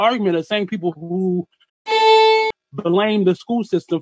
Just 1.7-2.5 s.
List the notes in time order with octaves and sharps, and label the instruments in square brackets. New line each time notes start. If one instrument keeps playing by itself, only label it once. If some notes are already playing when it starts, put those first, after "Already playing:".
[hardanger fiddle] A4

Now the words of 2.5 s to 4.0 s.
blame the school system